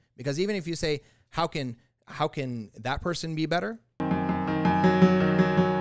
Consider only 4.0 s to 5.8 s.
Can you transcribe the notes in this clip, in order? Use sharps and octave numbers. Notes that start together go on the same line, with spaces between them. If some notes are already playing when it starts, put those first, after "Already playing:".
Already playing: F#2 D#3 C4
F#2
F#2
D#3
F#2
F#3
F#3
D#3
F#3
F#3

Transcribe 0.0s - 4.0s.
Because even if you say how can how can that person be better?